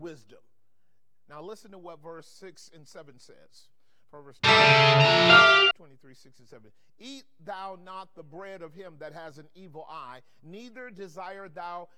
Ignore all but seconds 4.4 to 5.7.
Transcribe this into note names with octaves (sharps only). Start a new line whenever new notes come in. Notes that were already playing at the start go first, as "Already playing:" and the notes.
G3 A4 E5
C#3
F3 A#5
G4 F5